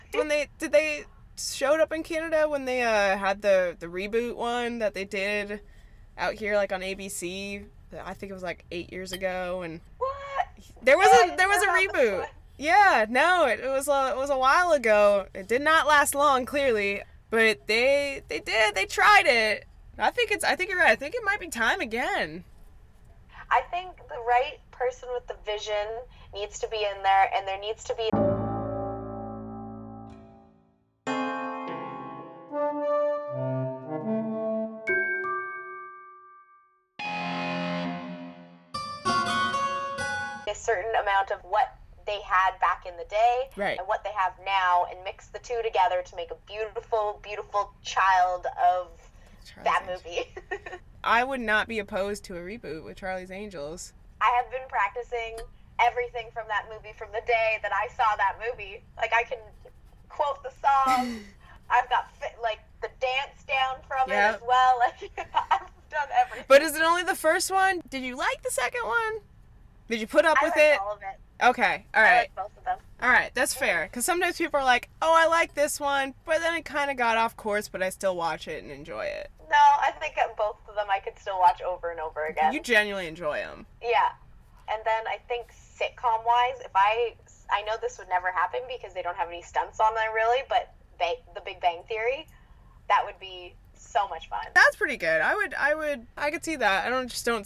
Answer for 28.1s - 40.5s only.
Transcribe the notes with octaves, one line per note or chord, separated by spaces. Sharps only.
A1 D5
C4 A4 D#5 F5 G#5 C#6 D#7
C#2 C3 E3
D4
D5
C3
D#3
A3
A3
F#4 G6 C#7
D6
F2 G#5
D5
B3 F4 F#4
B4 D#5 C#6
C#5
B4 G#5